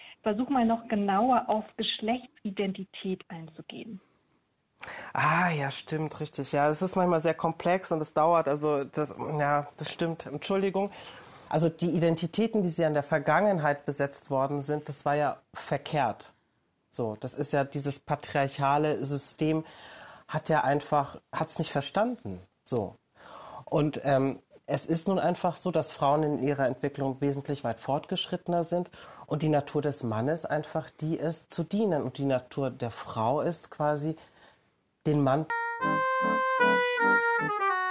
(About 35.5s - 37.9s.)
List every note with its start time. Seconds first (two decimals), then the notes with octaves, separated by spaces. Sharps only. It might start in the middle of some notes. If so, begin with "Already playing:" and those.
Already playing: A#4
35.80 G#2 D#3 G3 C4 D#4 C5
36.20 D3 F#3 A3 C4
36.60 D3 F#3 A3 C4 B4
36.99 G2 D#3 G3 B3 D4 A#4
37.39 G2 D#3 G3 B3 D4 A4
37.48 G#4
37.59 G4
37.69 F#4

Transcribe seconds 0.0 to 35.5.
Versuch mal noch genauer auf Geschlechtsidentität einzugehen. Ah, ja, stimmt, richtig. Ja, es ist manchmal sehr komplex und es dauert. Also, das, ja, das stimmt. Entschuldigung. Also, die Identitäten, wie sie in der Vergangenheit besetzt worden sind, das war ja verkehrt. So, das ist ja dieses patriarchale System, hat ja einfach, hat es nicht verstanden. So. Und ähm, es ist nun einfach so, dass Frauen in ihrer Entwicklung wesentlich weit fortgeschrittener sind und die Natur des Mannes einfach die ist, zu dienen. Und die Natur der Frau ist quasi, den Mann